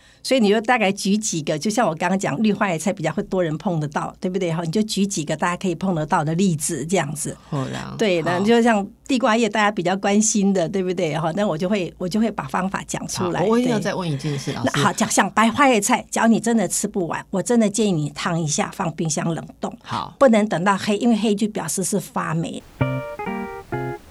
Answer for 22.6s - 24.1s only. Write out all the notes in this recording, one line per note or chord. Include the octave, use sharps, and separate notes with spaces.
C3 A#4 D5
G#4
G3 A#3 G4 A#4
C3 F4 G#4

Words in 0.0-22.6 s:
所以你就大概举几个，就像我刚刚讲绿花野菜比较会多人碰得到，对不对？哈，你就举几个大家可以碰得到的例子，这样子。对，那好就像地瓜叶，大家比较关心的，对不对？哈，那我就会我就会把方法讲出来。我一定要再问一件事，老师。那好，讲像白花叶菜，只要你真的吃不完，我真的建议你烫一下，放冰箱冷冻，好，不能等到黑，因为黑就表示是发霉了。